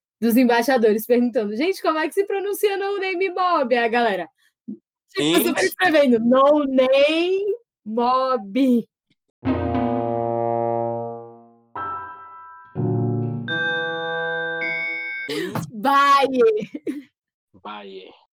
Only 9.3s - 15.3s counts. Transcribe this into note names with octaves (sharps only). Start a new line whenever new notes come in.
F2 A#2 C4 D#4
B3
B5 E6 G6
A#2 D3 F#3
E3 G6
C7 C#7